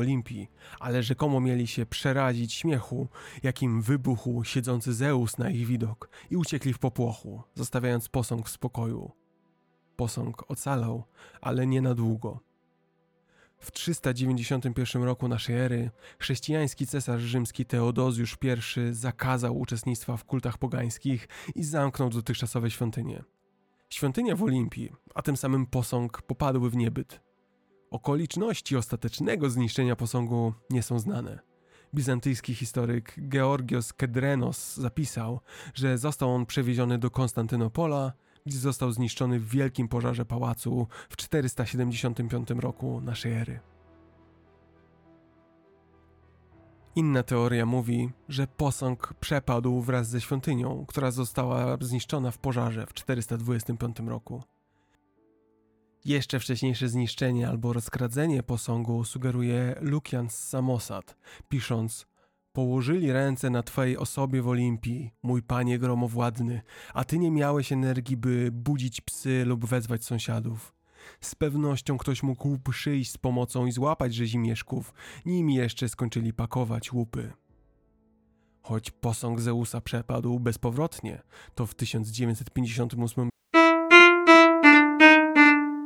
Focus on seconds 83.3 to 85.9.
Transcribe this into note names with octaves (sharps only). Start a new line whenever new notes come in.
E4
F4
E4
D4
D#4
D4